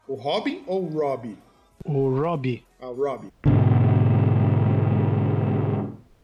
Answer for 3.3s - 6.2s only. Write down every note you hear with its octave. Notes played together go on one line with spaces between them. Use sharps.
G#2 B2 D3